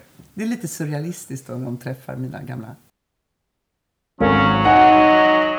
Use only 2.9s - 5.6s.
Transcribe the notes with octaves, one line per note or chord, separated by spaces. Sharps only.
G#1 F#3 C#4 A4 A#4 F5
D#4 D#5 F#5 G#5